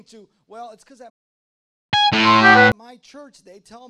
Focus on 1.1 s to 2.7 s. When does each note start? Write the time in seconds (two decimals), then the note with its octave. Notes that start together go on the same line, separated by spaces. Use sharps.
1.94 G#5
2.12 A2
2.25 C6
2.43 G4 F#5
2.56 B4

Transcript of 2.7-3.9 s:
my church they tell